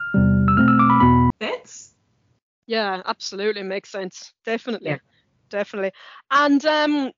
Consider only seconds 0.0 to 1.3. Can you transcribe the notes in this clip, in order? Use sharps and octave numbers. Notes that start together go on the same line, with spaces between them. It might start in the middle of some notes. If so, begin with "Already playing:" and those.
Already playing: F6
E2 C3 G3
E6
B2 A3 C4 F6
E6
D6
B5
E2 B2 B3 B5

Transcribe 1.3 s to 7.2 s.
makes Yeah, absolutely makes sense. Definitely. Yeah definitely. And um,